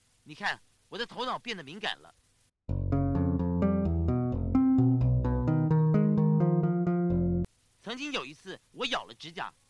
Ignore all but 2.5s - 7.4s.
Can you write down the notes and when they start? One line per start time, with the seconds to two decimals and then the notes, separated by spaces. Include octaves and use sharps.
2.69 F#1
2.92 C#3
3.15 F2
3.39 F2
3.62 G3
3.85 E2
4.08 B2
4.32 F1
4.55 C4
4.78 B2
5.01 B1
5.25 B2
5.48 D#3
5.71 D#3
5.94 G#3
6.17 D#3
6.40 F3
6.63 F3
6.87 F3
7.10 F1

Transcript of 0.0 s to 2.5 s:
你看。我的头脑变得敏感了。